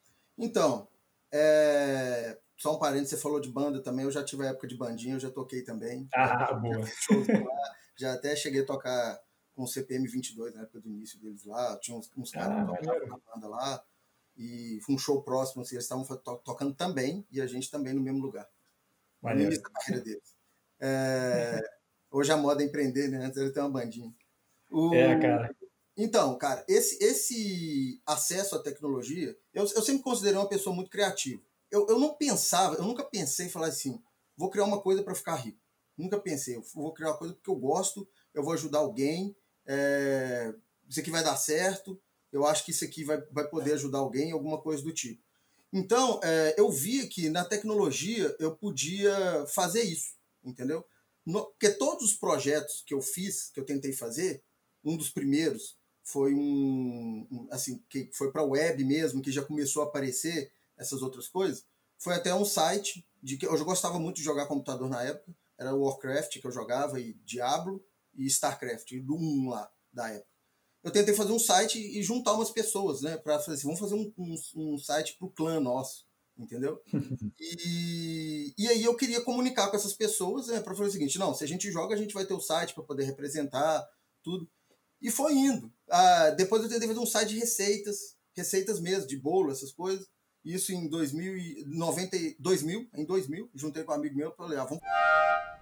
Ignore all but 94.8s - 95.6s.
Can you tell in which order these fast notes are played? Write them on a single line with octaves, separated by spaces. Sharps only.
G5 F5 D#5